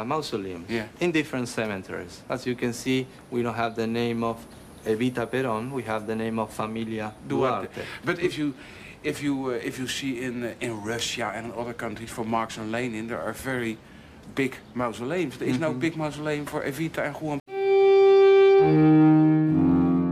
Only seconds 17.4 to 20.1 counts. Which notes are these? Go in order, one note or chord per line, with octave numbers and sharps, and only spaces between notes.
G4
D#3
F2